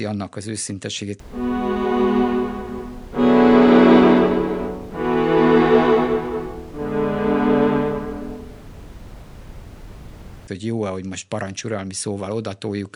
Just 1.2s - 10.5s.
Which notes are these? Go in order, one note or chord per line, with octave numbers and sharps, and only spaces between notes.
G#3 B3 F#4
D3 F#3 B3 E4 G#4
E3 B3 F#4 A4
D3 G#3 B3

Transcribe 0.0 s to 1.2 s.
annak az őszinteségét,